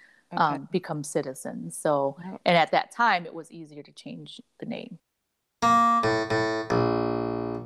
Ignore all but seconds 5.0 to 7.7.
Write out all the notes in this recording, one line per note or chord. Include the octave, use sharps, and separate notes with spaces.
A#3
A2
A2
A#1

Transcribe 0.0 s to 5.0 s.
okay. um, become citizens. So, and at that time, it was easier to change the name.